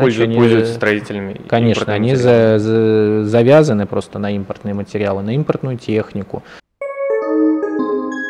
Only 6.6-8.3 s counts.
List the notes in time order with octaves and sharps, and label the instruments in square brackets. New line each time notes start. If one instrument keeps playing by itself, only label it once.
[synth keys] C#5
A4
D#4
G#4
C4
G#6